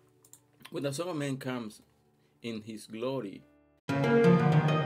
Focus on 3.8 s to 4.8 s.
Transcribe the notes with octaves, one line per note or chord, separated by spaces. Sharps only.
C#3
A#3
F3
D3
D#3
D#5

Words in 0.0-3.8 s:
"When the Son of Man comes in His glory,